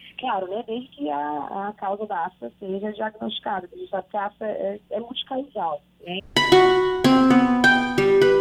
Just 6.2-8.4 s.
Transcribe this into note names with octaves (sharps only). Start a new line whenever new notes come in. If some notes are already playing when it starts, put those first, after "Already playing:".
B5
F#4
C4
B3
G5
G3
B4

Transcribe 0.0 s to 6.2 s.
Claro, né, desde que a, a causa da afta seja diagnosticada. A gente sabe que a afta é, é multicausal, né?